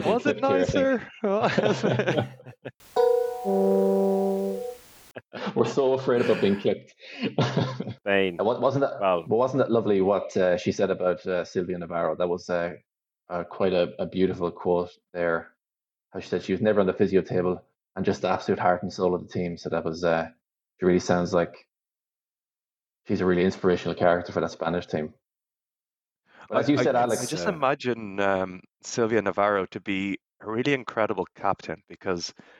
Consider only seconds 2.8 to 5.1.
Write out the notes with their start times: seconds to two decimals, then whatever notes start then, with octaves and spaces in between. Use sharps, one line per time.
2.96 A#4 B4 F#5
3.47 G3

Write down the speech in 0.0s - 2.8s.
What was it nicer? here,